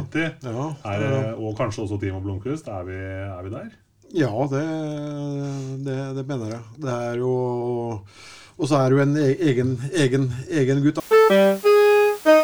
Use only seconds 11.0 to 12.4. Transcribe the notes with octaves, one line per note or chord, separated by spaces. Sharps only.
A4
G3
G#4
D#4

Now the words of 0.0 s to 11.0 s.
90. Ja, Er, og kanskje også Timo Blomkvist. Er vi, er vi der? Ja, det, det, det mener jeg. Det er jo Og så er det jo en e-, egen, egen, egen gutt.